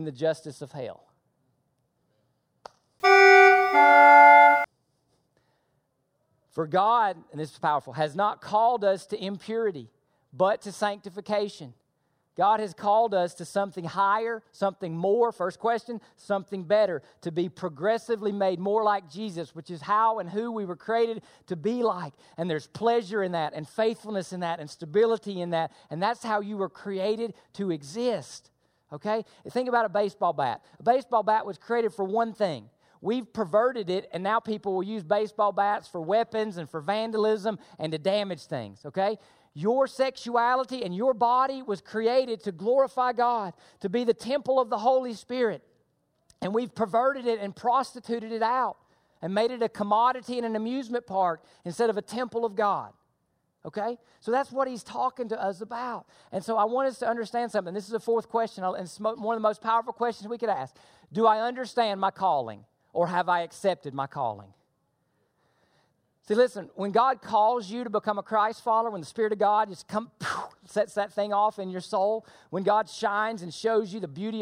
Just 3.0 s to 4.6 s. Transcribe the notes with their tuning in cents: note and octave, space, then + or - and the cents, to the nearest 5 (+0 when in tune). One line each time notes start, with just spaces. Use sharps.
G4 +0 F#5 +0 D6 +5
D4 -30 F5 +0